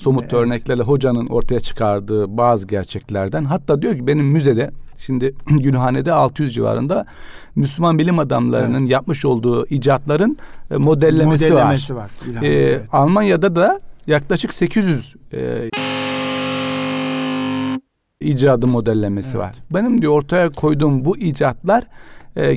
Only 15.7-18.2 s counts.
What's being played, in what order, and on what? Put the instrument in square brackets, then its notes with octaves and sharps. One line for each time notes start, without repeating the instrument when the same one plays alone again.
[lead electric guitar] C4 G#4